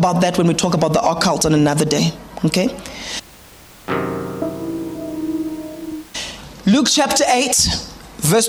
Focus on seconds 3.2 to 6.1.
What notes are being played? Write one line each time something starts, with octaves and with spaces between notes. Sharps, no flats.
F#2 C3 D#3
D#4 E4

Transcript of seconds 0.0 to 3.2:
about that when we talk about the occult on another day. Okay?